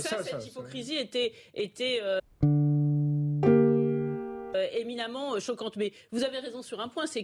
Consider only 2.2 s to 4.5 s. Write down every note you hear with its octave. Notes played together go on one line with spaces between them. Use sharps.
D3
A#3 G4